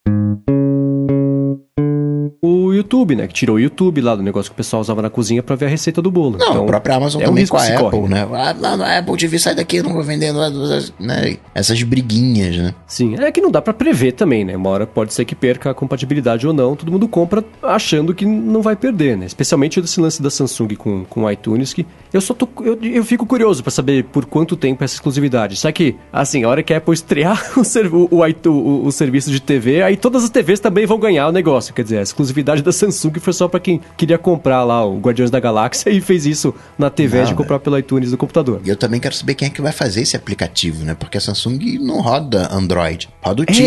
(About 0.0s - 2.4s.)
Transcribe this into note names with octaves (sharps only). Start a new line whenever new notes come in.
G#2
C#3
C#3
D3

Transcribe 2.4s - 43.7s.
o YouTube, né? Que tirou o YouTube lá do negócio que o pessoal usava na cozinha para ver a receita do bolo. Não, então, a própria Amazon é também um com a Apple, corre, né? Ah, lá na Apple TV sai daqui, eu não vou vendendo né? essas briguinhas, né? Sim, é que não dá para prever também, né? Uma hora pode ser que perca a compatibilidade ou não, todo mundo compra achando que não vai perder, né? Especialmente desse lance da Samsung com, com o iTunes, que eu só tô, eu, eu fico curioso para saber por quanto tempo essa exclusividade. Só que, assim, a hora que a Apple estrear o, o, o, o, serviço de TV, aí todas as TVs também vão ganhar o negócio. Quer dizer, a exclusividade da Samsung foi só para quem queria comprar lá o Guardiões da Galáxia e fez isso na TV de comprar pelo iTunes do computador. E eu também quero saber quem é que vai fazer esse aplicativo, né? Porque a Samsung não roda Android, roda o é, Tizen.